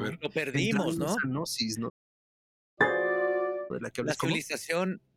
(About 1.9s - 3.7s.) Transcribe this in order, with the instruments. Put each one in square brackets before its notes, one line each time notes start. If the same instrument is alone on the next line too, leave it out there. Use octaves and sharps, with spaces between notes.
[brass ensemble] F4 F#4 D5 [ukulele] G#4 C5 [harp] A6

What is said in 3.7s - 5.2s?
De la que La civilización,